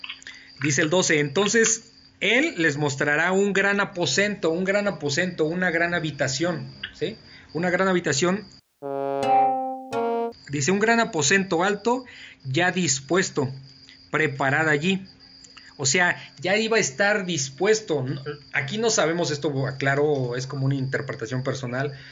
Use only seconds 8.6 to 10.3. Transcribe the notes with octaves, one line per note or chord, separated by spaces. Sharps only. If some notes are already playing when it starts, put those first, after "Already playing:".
C#3
C4
A#3 C#4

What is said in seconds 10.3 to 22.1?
dice un gran aposento alto ya dispuesto, preparada allí. O sea, ya iba a estar dispuesto. Aquí no sabemos, esto aclaro, es como una interpretación personal.